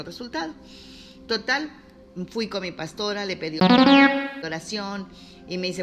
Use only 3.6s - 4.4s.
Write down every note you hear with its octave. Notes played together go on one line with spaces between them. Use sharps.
F#3
B3
C4
C#4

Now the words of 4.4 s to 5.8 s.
oración y me dice,